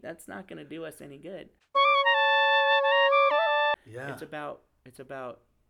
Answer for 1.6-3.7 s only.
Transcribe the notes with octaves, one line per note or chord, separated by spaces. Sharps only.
C#5 C#6
D6
C#6
A#5
A5
A5
A#5
D6
D5 A5
E5
D5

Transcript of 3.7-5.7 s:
Yeah. it's about it's about